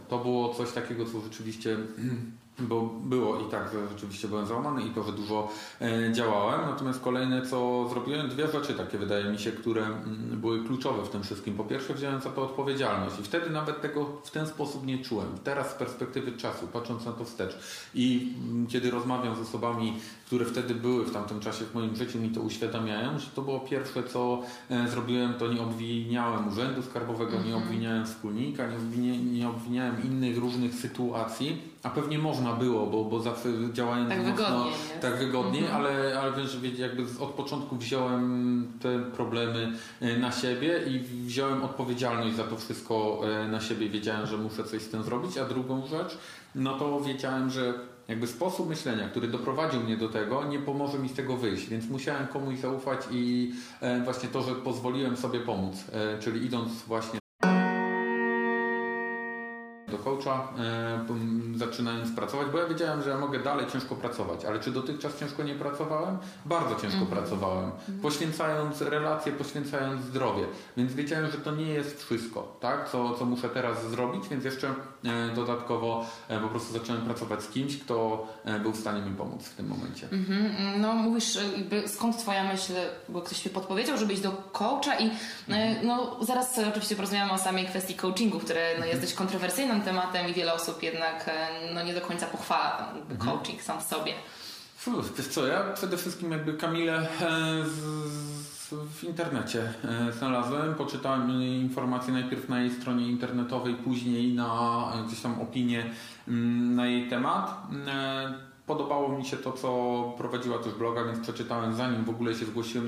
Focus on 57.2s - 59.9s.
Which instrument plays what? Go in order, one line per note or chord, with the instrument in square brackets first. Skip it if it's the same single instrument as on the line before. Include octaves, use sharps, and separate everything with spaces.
[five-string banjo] F#3 [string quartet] A#3